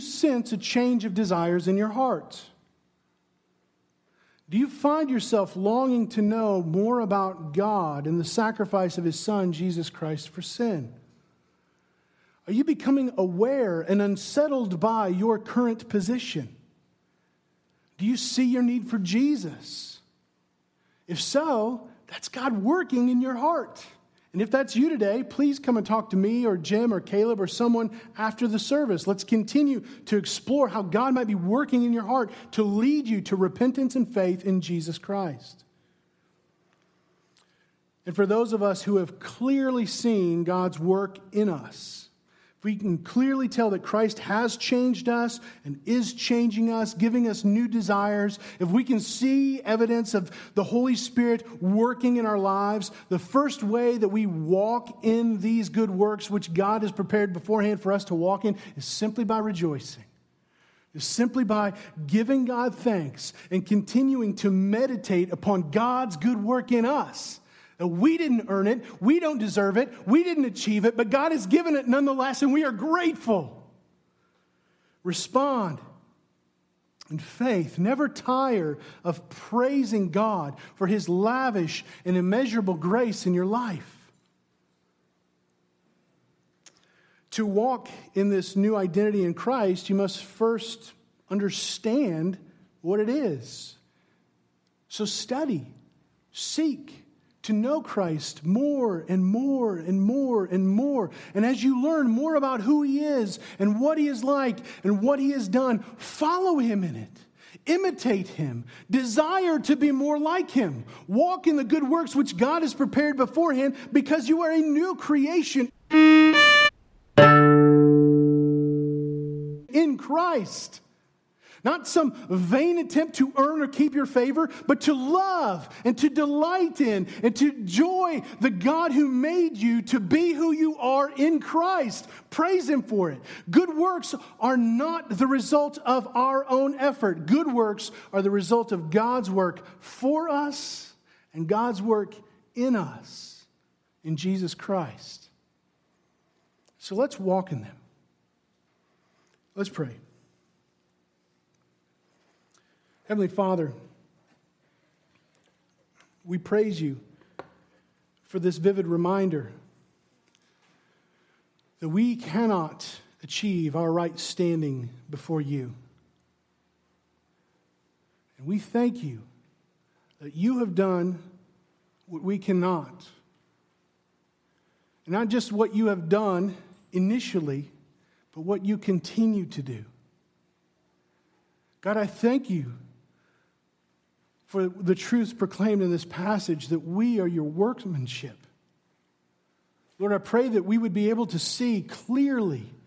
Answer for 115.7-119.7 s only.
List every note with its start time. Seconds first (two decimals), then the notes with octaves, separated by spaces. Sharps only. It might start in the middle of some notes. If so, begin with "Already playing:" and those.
115.93 D#4
116.35 D5
117.18 D3 A4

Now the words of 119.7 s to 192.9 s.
in Christ. Not some vain attempt to earn or keep your favor, but to love and to delight in and to joy the God who made you to be who you are in Christ. Praise Him for it. Good works are not the result of our own effort, good works are the result of God's work for us and God's work in us in Jesus Christ. So let's walk in them. Let's pray. Heavenly Father, we praise you for this vivid reminder that we cannot achieve our right standing before you. And we thank you that you have done what we cannot. And not just what you have done initially, but what you continue to do. God, I thank you for the truths proclaimed in this passage that we are your workmanship. Lord, I pray that we would be able to see clearly